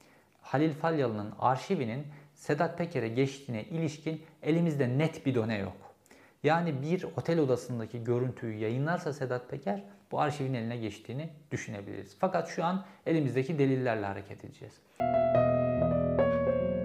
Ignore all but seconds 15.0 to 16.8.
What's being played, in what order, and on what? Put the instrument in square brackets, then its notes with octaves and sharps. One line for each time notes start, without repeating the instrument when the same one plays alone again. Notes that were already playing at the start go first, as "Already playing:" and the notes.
Already playing: [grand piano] E1 B2 E5 F5
E5
E1 D#5
E2 D#5
D5
A#3 C#5
C5
F#3